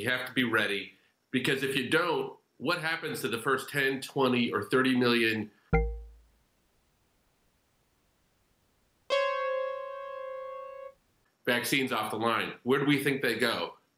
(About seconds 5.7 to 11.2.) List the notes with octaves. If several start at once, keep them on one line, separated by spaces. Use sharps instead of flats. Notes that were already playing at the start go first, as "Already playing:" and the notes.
A1 A#4 G5 C7
C5 C#5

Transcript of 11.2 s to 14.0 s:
vaccines off the line? Where do we think they go?